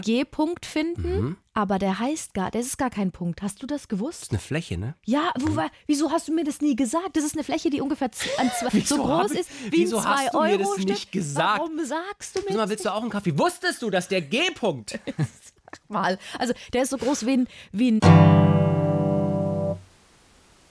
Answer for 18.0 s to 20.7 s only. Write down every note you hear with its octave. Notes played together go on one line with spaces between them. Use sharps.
G2 D3 E3 G3